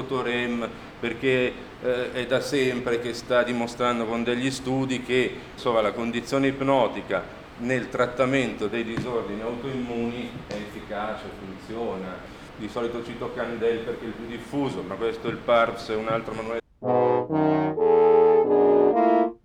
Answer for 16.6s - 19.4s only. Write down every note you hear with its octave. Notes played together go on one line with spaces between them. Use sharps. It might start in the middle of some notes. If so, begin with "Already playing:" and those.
G#2 B2
F#2 D#3
E2 G#4 A4
F#2 B2 D4 G#4
A3 A#3 E4 F4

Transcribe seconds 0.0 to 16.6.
Torem perché eh, è da sempre che sta dimostrando con degli studi che insomma, la condizione ipnotica nel trattamento dei disordini autoimmuni è efficace, funziona. Di solito cito Candel perché è il più diffuso, ma questo è il PARPS, è un altro manuale